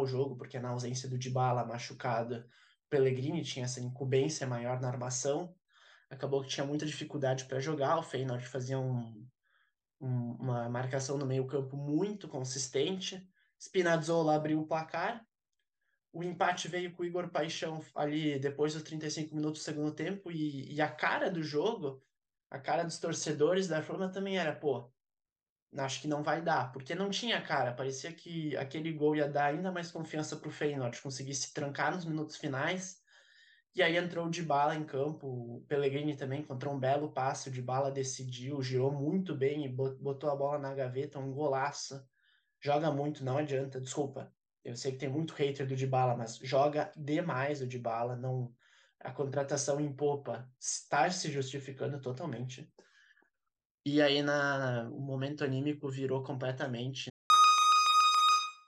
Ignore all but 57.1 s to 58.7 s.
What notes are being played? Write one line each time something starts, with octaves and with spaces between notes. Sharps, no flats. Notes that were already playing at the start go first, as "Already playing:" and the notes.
D#6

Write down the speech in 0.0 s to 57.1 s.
o jogo, porque na ausência do Dybala machucado, o Pellegrini tinha essa incumbência maior na armação, acabou que tinha muita dificuldade para jogar, o Feyenoord fazia um, um, uma marcação no meio campo muito consistente, Spinazzola abriu o placar, o empate veio com o Igor Paixão ali depois dos 35 minutos do segundo tempo e, e a cara do jogo, a cara dos torcedores da Roma também era, pô, acho que não vai dar, porque não tinha cara, parecia que aquele gol ia dar ainda mais confiança pro Feyenoord, conseguir se trancar nos minutos finais. E aí entrou o Dybala em campo, o Pellegrini também encontrou um belo passe, o Dybala decidiu, girou muito bem e botou a bola na gaveta, um golaço. Joga muito, não adianta, desculpa. Eu sei que tem muito hater do Dybala, mas joga demais o Dybala, não a contratação em popa está se justificando totalmente. E aí na o momento anímico virou completamente